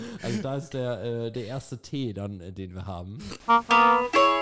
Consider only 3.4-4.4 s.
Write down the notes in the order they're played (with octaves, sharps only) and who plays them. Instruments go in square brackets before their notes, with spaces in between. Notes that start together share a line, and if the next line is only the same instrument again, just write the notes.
[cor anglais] A#3
[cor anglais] A#3 [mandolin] B3
[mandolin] E4 G#4 C#5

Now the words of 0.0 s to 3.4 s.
Also da ist der, äh, der erste Tee dann, äh, den wir haben.